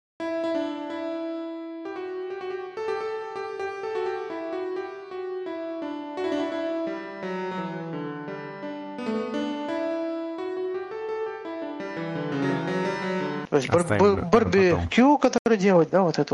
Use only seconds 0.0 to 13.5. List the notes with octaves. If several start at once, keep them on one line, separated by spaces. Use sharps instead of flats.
E4
E4
D4
E4
G4
F#4
G4
F#4
G4
A4
G4
A4
G4
G4
A4
F#4
G4
E4
F#4
G4
F#4
E4
D4
F#4
E4
D4
E4
E4
G3
F#3
F#3
E3
D3
G3
D4
B3
A3
B3
D4
E4
F#4
F#4
G4
A4
A4
G4
E4
D4
G3
E3
D3
C#3
F#3
E3
F#3
G3
F#3
D3